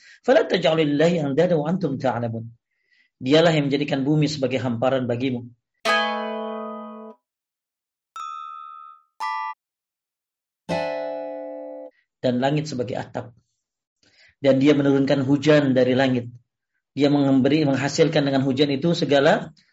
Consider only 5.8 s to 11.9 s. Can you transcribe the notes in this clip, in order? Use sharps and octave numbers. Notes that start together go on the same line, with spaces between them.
A3 B4 D#5 G#5
D#6 E6
A5 B5 D6 B6
D4 C5 D5 E5 F#5 G#5